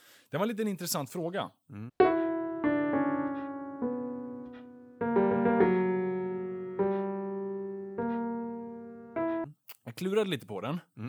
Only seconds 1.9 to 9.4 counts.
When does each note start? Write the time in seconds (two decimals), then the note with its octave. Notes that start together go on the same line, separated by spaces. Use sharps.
2.00 F#4
2.05 E4
2.64 D4
2.93 C#4
3.82 B3
5.01 A#3
5.16 G3
5.31 A#3
5.45 A#3
5.60 F#3
6.79 G3
7.98 A#3
9.16 E4